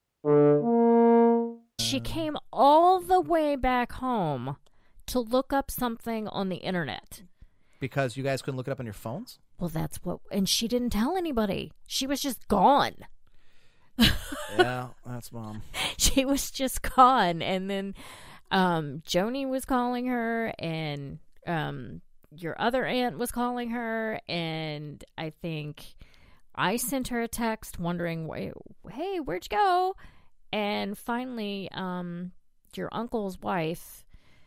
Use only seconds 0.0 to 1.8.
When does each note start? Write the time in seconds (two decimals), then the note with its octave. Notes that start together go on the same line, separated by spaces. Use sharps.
0.25 D3
0.62 A#3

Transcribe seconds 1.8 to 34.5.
she came all the way back home to look up something on the internet Because you guys couldn't look it up on your phones? well that's what and she didn't tell anybody she was just gone yeah, that's mom. she was just gone and then um joni was calling her and um your other aunt was calling her. And i think i sent her a text wondering "Wh- hey where'd you go? And finally um your uncle's wife